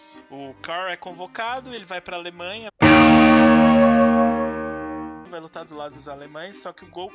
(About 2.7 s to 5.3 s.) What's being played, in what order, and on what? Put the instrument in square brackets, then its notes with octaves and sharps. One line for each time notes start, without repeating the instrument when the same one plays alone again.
[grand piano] D#2 [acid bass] D#3 [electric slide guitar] A#3 G5 [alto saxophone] C#5